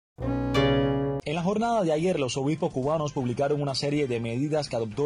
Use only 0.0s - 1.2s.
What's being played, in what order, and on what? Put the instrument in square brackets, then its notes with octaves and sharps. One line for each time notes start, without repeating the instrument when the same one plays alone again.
[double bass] B1 C#4
[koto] C#3 D5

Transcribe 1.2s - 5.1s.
En la jornada de ayer los obispos cubanos publicaron una serie de medidas que adoptó